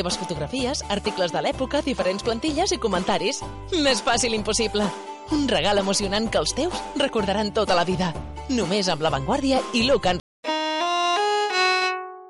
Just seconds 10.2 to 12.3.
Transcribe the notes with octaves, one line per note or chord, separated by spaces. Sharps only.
D#4
F4
G#4
F#4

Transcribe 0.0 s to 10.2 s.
teves fotografies, articles de l'època, diferents plantilles i comentaris. Més fàcil impossible. Un regal emocionant que els teus recordaran tota la vida. Només amb La Vanguardia i Look and